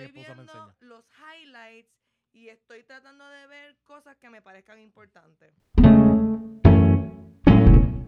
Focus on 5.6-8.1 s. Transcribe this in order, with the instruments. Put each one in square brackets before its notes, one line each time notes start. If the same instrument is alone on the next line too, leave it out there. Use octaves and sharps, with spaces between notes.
[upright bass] B3
[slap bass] E2 C#3 G#3 C#4 [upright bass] A3
[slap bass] F#2 E3 A3 C#4
[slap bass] A2 F#3 C#4 [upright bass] G#3
[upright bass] C#3
B2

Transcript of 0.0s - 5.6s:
esposa me viendo enseña. los highlights y estoy tratando de ver cosas que me parezcan importantes.